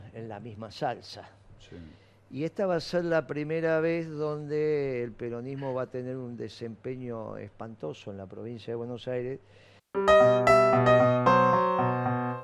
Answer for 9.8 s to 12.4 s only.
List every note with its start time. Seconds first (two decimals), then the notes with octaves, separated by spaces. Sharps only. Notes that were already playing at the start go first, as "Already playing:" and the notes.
9.95 G3
10.08 D#5
10.20 B2
10.47 G3 E5
10.73 B2
10.86 D#5
11.00 B2
11.26 F#3 C5
11.53 F#3
11.78 B2
12.06 B2